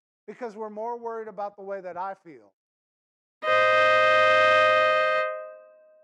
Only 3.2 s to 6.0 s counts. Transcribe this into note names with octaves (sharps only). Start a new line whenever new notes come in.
C5 D#5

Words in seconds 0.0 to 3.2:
because we're more worried about the way that I feel.